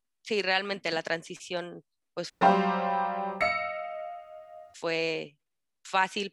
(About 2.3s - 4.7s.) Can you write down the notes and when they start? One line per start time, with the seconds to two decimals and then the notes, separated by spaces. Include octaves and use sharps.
2.41 F#3 G3 G4 C5 F5
3.41 D#5 F5 E6 A#6 C#7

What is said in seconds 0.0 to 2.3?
sí, realmente la transición pues